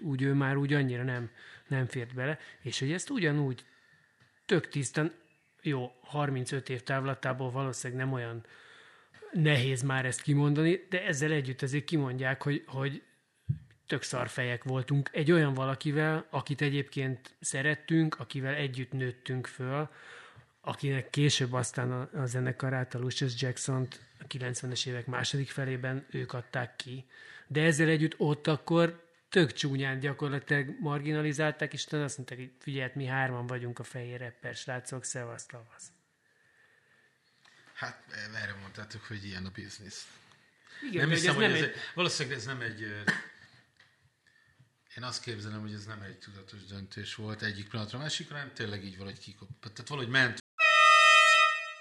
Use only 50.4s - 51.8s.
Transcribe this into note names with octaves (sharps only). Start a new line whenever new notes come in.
D#5 E5 D#6